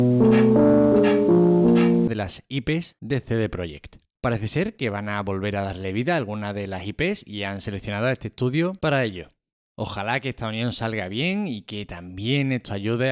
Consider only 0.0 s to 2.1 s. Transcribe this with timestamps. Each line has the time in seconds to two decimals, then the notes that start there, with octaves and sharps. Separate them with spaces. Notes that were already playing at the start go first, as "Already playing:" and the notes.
Already playing: B2
0.20 A3
0.56 D4
0.92 G#3
1.28 F3
1.63 A#3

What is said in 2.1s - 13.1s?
de las IPs de CD Projekt. Parece ser que van a volver a darle vida a alguna de las IPs y han seleccionado a este estudio para ello. Ojalá que esta unión salga bien y que también esto ayude